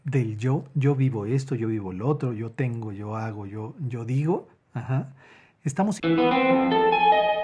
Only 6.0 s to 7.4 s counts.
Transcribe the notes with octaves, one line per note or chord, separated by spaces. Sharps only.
E3
B3
C4
F2
A4
G#5
D#5